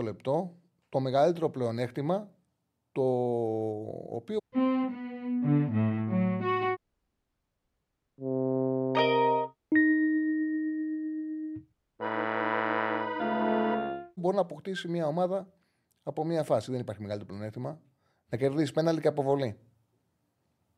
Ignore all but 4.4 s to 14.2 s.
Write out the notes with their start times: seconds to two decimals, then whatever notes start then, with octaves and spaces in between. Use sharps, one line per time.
4.55 C4
4.90 B3
5.43 D3
5.72 A2
6.10 F#3
6.44 F#4
8.20 C3
8.95 A#4 D#5 A#5
9.72 D#4 A#6
12.01 A2 D#4 B4 B5
13.20 C#2 A3 F4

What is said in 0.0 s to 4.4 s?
λεπτό το μεγαλύτερο πλεονέκτημα το οποίο